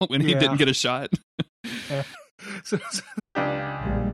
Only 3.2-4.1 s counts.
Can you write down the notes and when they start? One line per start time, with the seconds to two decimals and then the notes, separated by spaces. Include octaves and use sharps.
3.35 C#2 D4 G4
3.81 A#1 G3 G#3